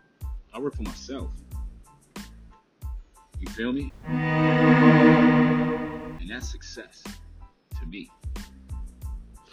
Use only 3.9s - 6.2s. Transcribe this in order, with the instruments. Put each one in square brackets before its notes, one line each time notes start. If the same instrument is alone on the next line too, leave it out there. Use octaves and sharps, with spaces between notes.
[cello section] D#3 B3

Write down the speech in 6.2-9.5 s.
And that's success to me.